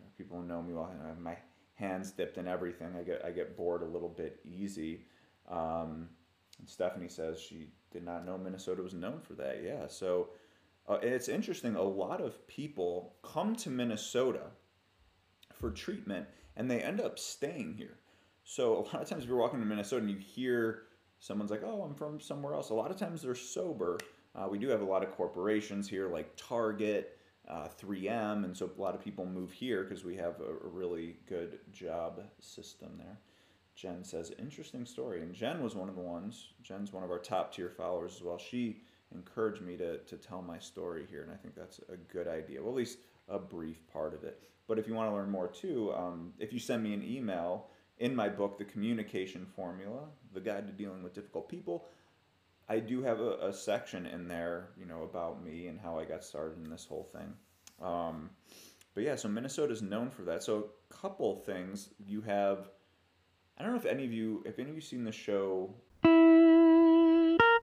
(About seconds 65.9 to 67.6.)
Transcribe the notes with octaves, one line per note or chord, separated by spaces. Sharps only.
E4
A#4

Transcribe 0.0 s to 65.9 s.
people who know me well, I have my hands dipped in everything. I get, I get bored a little bit easy. Um, and Stephanie says she did not know Minnesota was known for that. Yeah, so uh, it's interesting. A lot of people come to Minnesota for treatment and they end up staying here. So a lot of times if you're walking to Minnesota and you hear someone's like, "Oh, I'm from somewhere else," a lot of times they're sober. Uh, we do have a lot of corporations here like Target, uh, 3M, and so a lot of people move here because we have a, a really good job system there. Jen says, interesting story. And Jen was one of the ones, Jen's one of our top tier followers as well. She encouraged me to, to tell my story here, and I think that's a good idea. Well, at least a brief part of it. But if you want to learn more too, um, if you send me an email in my book, The Communication Formula, The Guide to Dealing with Difficult People, I do have a, a section in there, you know, about me and how I got started in this whole thing. Um, but yeah, so Minnesota is known for that. So a couple things you have. I don't know if any of you, if any of you seen the show